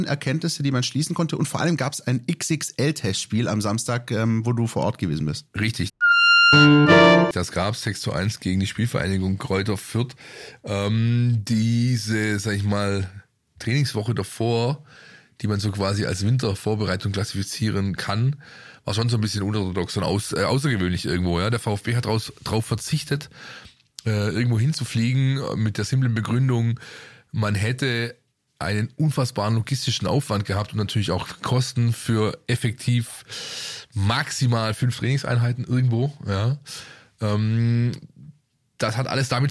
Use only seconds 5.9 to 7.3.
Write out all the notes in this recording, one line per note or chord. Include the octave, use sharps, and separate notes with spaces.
F6
D3 D4
F3 E4 A#4 D5